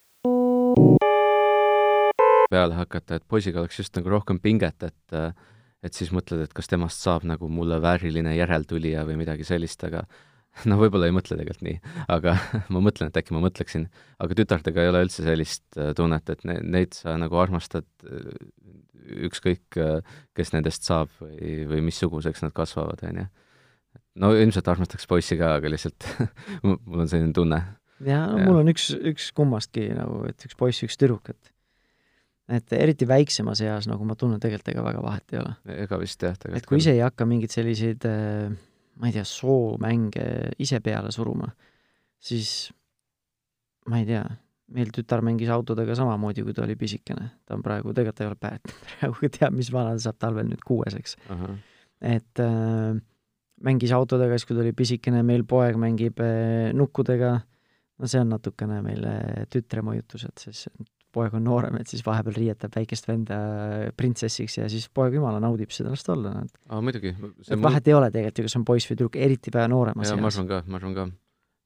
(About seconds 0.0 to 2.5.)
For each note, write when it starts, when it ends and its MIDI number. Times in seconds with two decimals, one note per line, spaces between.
0.25 0.74 59
0.77 0.97 47
0.77 0.97 50
0.77 0.97 51
0.77 0.97 54
1.01 2.11 68
1.01 2.11 74
2.19 2.45 69
2.19 2.45 71
2.19 2.45 72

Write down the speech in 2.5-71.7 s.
peale hakata, et poisiga oleks just nagu rohkem pinget, et äh, et siis mõtled, et kas temast saab nagu mulle vääriline järeltulija või midagi sellist, aga no võib-olla ei mõtle tegelikult nii, aga ma mõtlen, et äkki ma mõtleksin, aga tütartega ei ole üldse sellist äh, tunnet, et ne-, neid sa nagu armastad äh, ükskõik, äh, kes nendest saab või, või missuguseks nad kasvavad, on ju. no ilmselt armastaks poissi ka, aga lihtsalt mul on selline tunne. jaa, no ja. mul on üks, üks kummastki nagu, et üks poiss, üks tüdruk, et et eriti väiksemas eas, nagu ma tunnen, tegelikult ega väga vahet ei ole. ega vist jah, tegelikult et kui ise ei hakka mingeid selliseid äh, ma ei tea, soomänge ise peale suruma, siis ma ei tea, meil tütar mängis autodega samamoodi, kui ta oli pisikene. ta on praegu, tegelikult ta ei ole päätnud praegu, teab, mis vana ta saab talvel nüüd kuueseks. et äh, mängis autodega, siis kui ta oli pisikene, meil poeg mängib äh, nukkudega, no see on natukene meile tütre mõjutus, et siis poeg on noorem, et siis vahepeal riietab väikest venda printsessiks ja siis poeg jumala naudib seda, las ta olla, aa, muidugi. et vahet ei ole tegelikult ju, kas on poiss või tüdruk, eriti vähe nooremas eas. ma arvan ka, ma arvan ka.